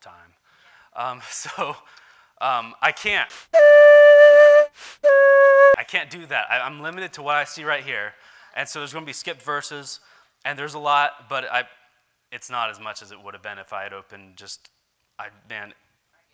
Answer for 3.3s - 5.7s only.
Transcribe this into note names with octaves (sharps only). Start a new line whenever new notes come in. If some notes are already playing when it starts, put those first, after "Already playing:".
E5
D5
D5
C#5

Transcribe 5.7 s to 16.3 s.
I can't do that. I, am limited to what I see right here. And so there's going to be skipped verses and there's a lot, but I, it's not as much as it would have been if I had opened just, I, man,